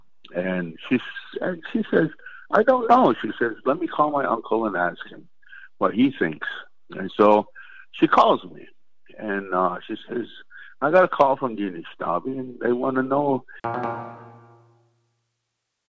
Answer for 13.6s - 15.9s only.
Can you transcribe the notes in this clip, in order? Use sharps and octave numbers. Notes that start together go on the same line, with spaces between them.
A#2
B2
A#2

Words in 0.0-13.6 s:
and she and she says, "I don't know." She says, "Let me call my uncle and ask him what he thinks." And so she calls me, and uh, she says, I got a call from the Anishinaabe, and they want to know